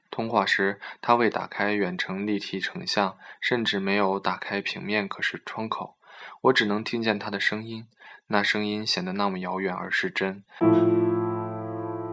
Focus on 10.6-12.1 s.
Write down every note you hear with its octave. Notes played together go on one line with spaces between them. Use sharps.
A2 F3 E4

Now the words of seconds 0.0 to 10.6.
通话时，他未打开远程立体成像，甚至没有打开平面可视窗口。我只能听见他的声音，那声音显得那么遥远而是真。